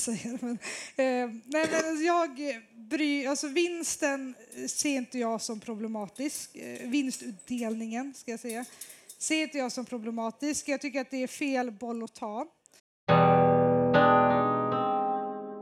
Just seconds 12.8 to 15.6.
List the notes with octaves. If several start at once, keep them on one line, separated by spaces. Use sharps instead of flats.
E2 B2 G3
G#3 D4 G4
D#4
C4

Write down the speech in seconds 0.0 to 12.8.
säger. Men, eh, nej, men jag bry, alltså vinsten ser inte jag som problematisk. Eh, vinstutdelningen, ska jag säga, ser inte jag som problematisk. Jag tycker att det är fel boll att ta.